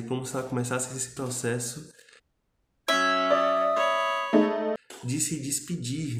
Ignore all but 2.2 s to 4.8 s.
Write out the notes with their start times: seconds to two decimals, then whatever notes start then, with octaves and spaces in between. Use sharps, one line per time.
2.88 F#3 C#4 E5 G#6
3.30 D5 D#6
3.76 C#5 B5
4.33 G#3 A3 D#4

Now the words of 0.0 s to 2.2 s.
como se ela começasse esse processo